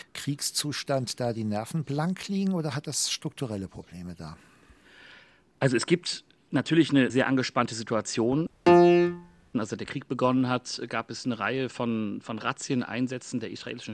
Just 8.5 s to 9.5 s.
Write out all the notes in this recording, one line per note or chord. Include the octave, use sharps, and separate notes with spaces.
F3